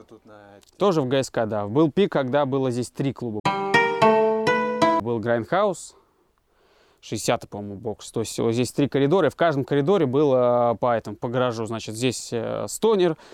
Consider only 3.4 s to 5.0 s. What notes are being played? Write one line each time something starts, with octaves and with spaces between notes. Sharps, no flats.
G3
A#4
A3
B4
E4